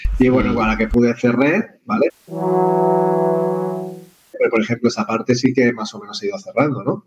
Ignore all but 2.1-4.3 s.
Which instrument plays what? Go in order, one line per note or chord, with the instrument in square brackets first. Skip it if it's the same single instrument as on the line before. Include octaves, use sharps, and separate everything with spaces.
[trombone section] E3 F#3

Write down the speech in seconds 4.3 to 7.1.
Pero, por ejemplo, esa parte sí que más o menos he ido cerrando, ¿no?